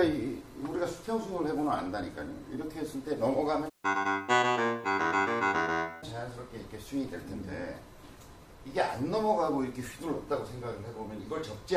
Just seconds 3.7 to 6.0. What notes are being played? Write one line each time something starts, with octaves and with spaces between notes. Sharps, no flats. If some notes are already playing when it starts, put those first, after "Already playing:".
G2
G2
G2
B2
B2
A#2
G2
E2
G2
A#2
G2
E2
E2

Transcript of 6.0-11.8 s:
자연스럽게 이렇게 스윙이 될 텐데, 이게 안 넘어가고 이렇게 휘둘렀다고 생각을 해보면 이걸 접지